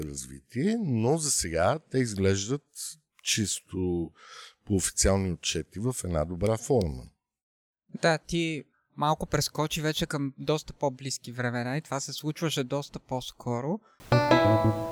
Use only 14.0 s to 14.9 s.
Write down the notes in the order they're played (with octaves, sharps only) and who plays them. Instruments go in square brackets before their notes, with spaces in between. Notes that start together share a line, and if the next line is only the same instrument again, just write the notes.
[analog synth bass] B2 [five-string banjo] D4
[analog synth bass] B2 [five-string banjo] E3 E4
[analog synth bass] G#2
A2
A2